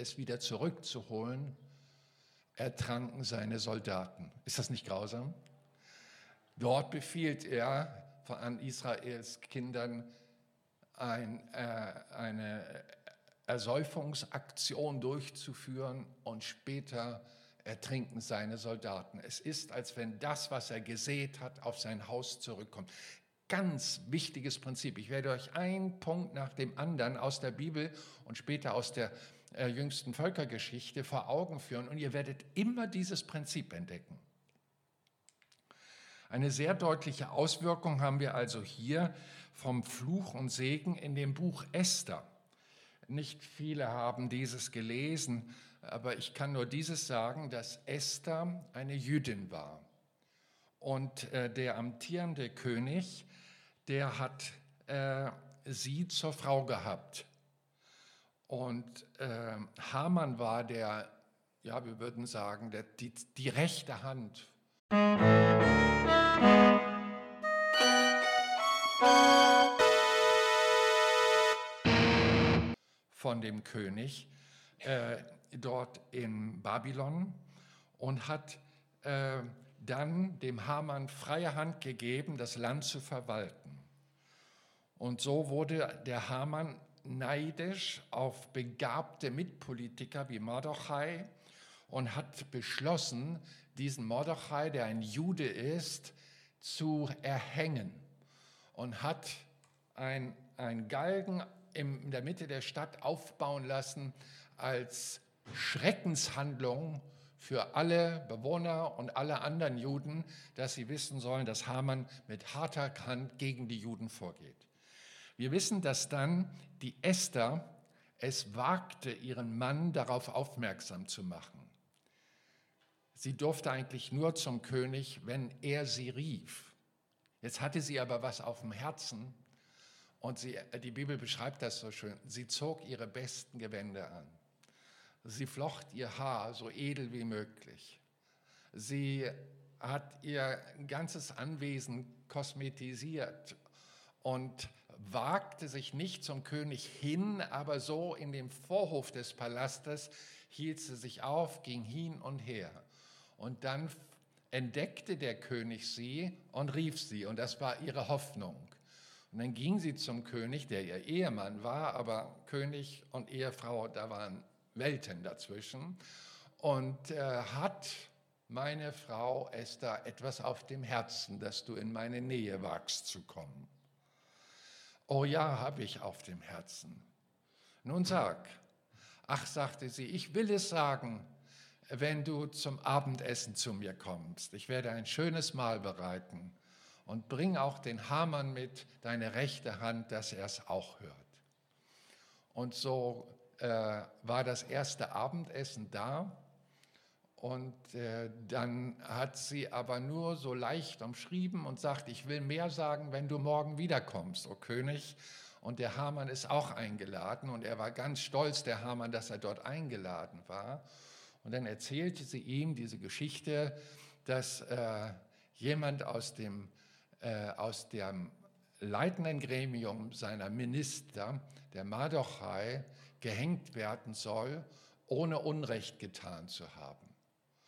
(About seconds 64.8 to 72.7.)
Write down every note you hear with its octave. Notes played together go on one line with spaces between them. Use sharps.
G#3
A2 E3
D2 A#4
E4
G#3 B3
D#5
B3 G5 F#6
F#5
E5 C#6
B3 C#4 B4 C#6 G6
A4 B4 D#5
E2 A2 A#3 E4 A#4